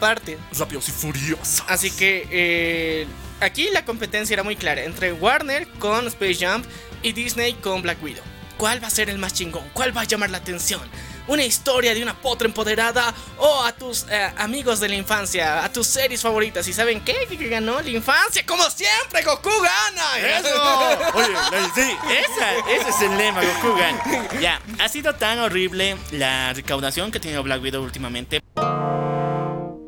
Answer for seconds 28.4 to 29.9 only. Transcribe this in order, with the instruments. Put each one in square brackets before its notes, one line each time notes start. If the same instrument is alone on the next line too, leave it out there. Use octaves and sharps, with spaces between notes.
[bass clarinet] D3 [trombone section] F3 [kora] A#3 D#4